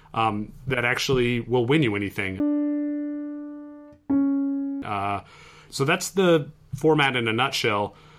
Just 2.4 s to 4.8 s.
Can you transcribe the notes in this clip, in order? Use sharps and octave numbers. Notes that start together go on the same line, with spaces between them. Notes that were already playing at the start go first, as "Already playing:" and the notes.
Already playing: D4
C#4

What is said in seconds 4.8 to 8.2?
Uh, so that's the format in a nutshell.